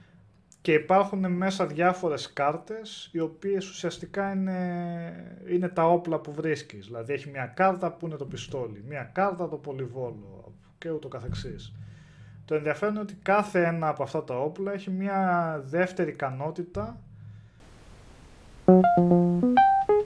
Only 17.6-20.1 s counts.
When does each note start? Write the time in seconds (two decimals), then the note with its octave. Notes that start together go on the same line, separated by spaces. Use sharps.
18.68 F#3
18.84 F5
18.97 F3
19.11 F3
19.43 B3
19.57 G5
19.89 G#4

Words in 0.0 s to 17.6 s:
Και υπάρχουν μέσα διάφορες κάρτες, οι οποίες ουσιαστικά είναι, είναι τα όπλα που βρίσκεις. Δηλαδή έχει μια κάρτα που είναι το πιστόλι, μια κάρτα το πολυβόλο και ούτω καθεξής. Το ενδιαφέρον είναι ότι κάθε ένα από αυτά τα όπλα έχει μια δεύτερη ικανότητα